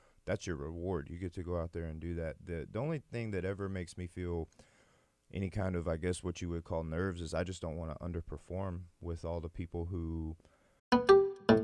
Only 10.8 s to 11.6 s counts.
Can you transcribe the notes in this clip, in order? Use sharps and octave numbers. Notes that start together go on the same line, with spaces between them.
B3
G4
A2